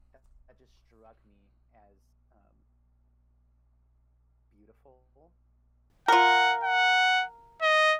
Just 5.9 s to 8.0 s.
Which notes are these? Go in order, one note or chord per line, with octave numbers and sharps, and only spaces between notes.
F4 A#4 F#5
F#5
D#5